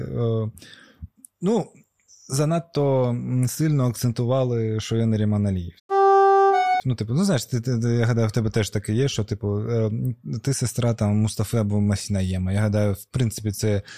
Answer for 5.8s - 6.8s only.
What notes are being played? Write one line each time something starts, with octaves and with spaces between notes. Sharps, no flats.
G4
F#5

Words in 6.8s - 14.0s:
Ну, типу, ну знаєш, ти, ти, я гадаю, в тебе теж таке є, що, типу, е, ти сестра там Мустафи або Масінаєма. Я гадаю, в принципі, це